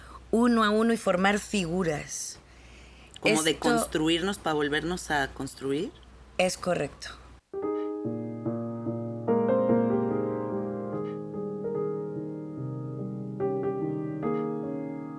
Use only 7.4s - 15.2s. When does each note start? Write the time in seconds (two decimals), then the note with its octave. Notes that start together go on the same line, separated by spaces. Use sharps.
7.53 G4
7.62 D#4 G#4
8.05 A#2
8.46 A#2
8.86 A#2
9.27 G#3 A#3 A#4
9.48 C4 C5
9.69 A#2 A#3 A#4
9.90 G4
10.10 D#4 G#4
10.51 G#3 G4
10.93 D#3 G#4
11.34 G3 G#4
11.64 A#4
11.75 D#3 G#4
12.16 D#3
12.57 C3
12.99 G3
13.40 C#4 G4
13.63 G4
13.81 D#3
14.23 A#3 G#4
14.63 C#4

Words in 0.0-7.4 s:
uno a uno y formar figuras. Como de construirnos para volvernos a construir. Es correcto.